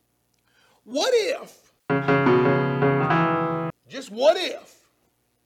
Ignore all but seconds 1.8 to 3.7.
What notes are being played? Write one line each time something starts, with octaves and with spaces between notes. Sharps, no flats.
C#3
C#3
B2
C#3
C#3
D#3
E3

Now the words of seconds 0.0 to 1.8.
What if